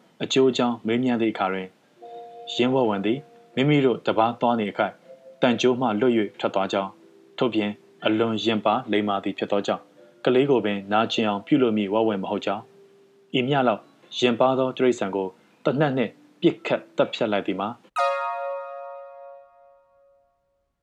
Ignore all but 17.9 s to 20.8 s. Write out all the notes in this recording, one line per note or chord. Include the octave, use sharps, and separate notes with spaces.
C#5 F5 A#5 D#6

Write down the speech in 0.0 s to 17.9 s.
အကျိုးအကြောင်းမေးမြန်းသည့်အခါတွင်ရင်းဝဝင်သည်မိမိတို့တပားသွားနေအခါတန်ကြိုးမှလွတ်၍ထွက်သွားကြောင်းထို့ပြင်အလွန်ရင်ပါလိမ္မာသည်ဖြစ်သောကြောင့်ကလေးကိုပင်နာကျင်အောင်ပြုလို့မည်ဝဝင်မဟုတ်ကြောင်းဤမြလောက်ရင်ပါသောတရိษံကိုတနတ်နှင့်ပြစ်ခတ်တပ်ဖြတ်လိုက်သည်မှာ